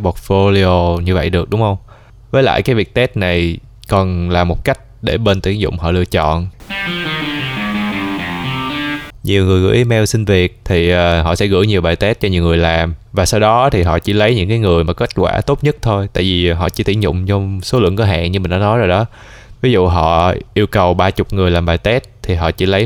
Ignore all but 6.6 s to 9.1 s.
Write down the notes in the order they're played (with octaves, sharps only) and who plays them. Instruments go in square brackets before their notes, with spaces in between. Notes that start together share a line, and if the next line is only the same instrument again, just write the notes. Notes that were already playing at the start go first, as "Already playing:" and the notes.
[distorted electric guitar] G3
F3
D#3
D3
C3
G#2
G#2
G2
F2
C3
D3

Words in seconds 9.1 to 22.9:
Nhiều người gửi email xin việc thì uh, họ sẽ gửi nhiều bài test cho nhiều người làm. Và sau đó thì họ chỉ lấy những cái người mà kết quả tốt nhất thôi tại vì họ chỉ tuyển dụng trong số lượng có hạn như mình đã nói rồi đó ví dụ họ yêu cầu ba chục người làm bài test thì họ chỉ lấy